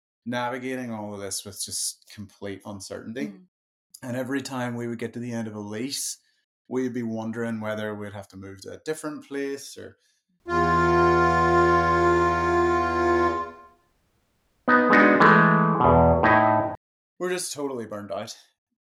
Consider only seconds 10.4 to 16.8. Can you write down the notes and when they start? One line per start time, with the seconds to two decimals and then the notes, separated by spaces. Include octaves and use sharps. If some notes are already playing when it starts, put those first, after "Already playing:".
10.48 E2 F4
14.68 B3 D#4 A#5
14.90 G#3 B3 D4 D#4 F#4
15.20 E3 G#3 A3
15.80 E2 B2
16.23 A2 D#4 E4 D#5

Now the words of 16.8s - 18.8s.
we're just totally burned out.